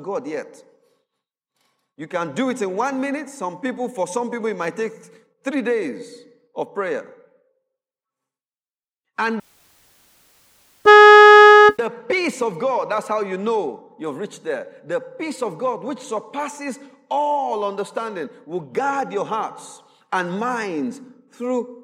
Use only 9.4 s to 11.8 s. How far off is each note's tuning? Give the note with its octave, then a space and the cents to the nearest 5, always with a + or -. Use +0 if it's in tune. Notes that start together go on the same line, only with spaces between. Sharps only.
G#4 +15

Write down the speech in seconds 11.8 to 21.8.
the peace of God, that's how you know you've reached there. The peace of God, which surpasses all understanding, will guard your hearts and minds through